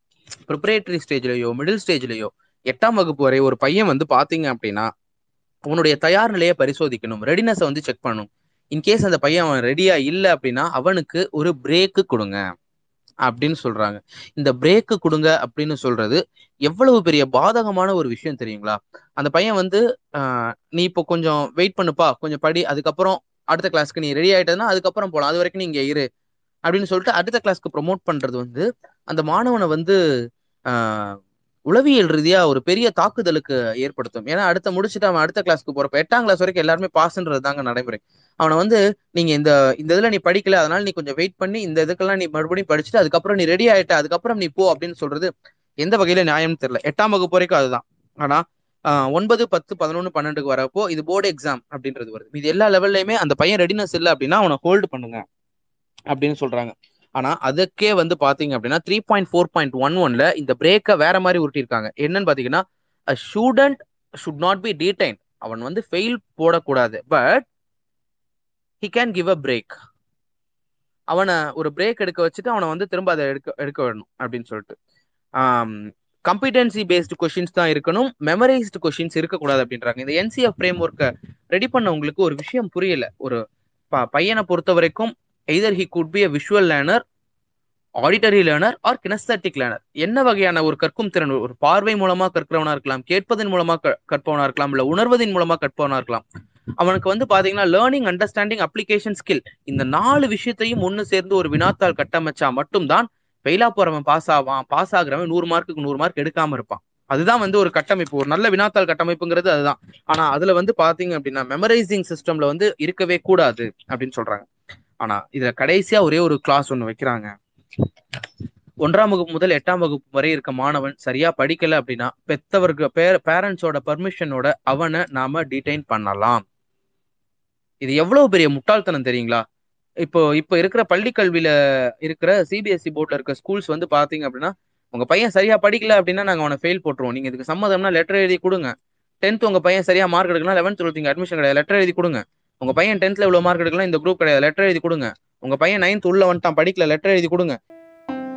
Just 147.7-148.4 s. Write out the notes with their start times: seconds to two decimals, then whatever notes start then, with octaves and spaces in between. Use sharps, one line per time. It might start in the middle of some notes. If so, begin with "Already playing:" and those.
Already playing: E4
148.09 C4